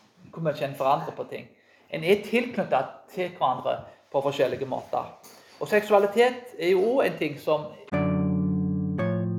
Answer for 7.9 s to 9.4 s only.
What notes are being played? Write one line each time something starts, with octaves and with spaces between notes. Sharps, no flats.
F#2 D3 F#3 D5
A2 F3 C#5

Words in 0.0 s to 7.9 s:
hvor mye en forandrer på ting. En er tilknytta til hverandre på forskjellige måter. Og seksualitet er jo òg en ting som